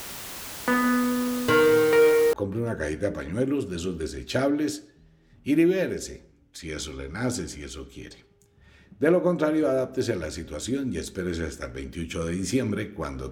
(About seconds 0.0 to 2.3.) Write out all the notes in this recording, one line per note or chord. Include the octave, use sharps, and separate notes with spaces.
B3
D#3
A#4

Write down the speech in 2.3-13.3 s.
Compre una cajita de pañuelos de esos desechables y libérese, si eso le nace, si eso quiere. De lo contrario, adáptese a la situación y espérese hasta el 28 de diciembre, cuando